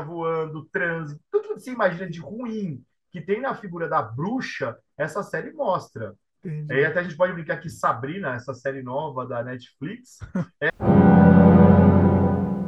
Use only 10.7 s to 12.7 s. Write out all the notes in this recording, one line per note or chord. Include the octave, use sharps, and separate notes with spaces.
C#2 F#2 B2 F3 G3 B3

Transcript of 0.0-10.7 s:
voando, trânsito, tudo que você imagina de ruim que tem na figura da bruxa, essa série mostra. Entendi. Aí até a gente pode brincar que Sabrina, essa série nova da Netflix, é